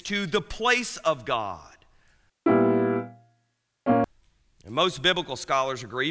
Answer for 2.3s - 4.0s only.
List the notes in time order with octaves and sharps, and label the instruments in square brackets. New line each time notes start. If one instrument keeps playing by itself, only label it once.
[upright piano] A#2 G3 B3 E4
A#2 A#3 C#4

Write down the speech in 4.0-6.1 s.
And most biblical scholars agree,